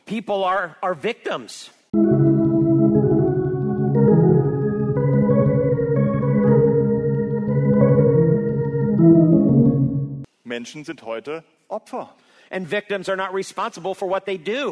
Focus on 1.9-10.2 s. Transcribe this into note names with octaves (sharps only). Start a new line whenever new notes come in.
G#3 E4
F#4
C#3 E4
G#3
C#3
C#3
G#3
C#3 G#4
F#4
C#3 E4
F#4
C#3
C#3
G#3
C#3
G#3 A#4
E3 G#4
F#4
C#3 G#4
C#3
G#3
C#3
C#3 B4
G#3 B4
C#3 C#5
C#3 B4
C#3
A#4
C#3
G#3 C#5
C#3
B4
G#3
G#4
C#3 A#4
C#3
G#3
C#3
G#3
G#3
C#3 B4
G#3
B4
C#3 C#5
B4
C#3 A#4
E3
G#3
C#3
C#3
G#3
E3 E4
E3 D#4
G#3 C#4
C#3 A#3
C#3 C#4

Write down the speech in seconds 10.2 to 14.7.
Menschen sind heute Opfer. and victims are not responsible for what they do.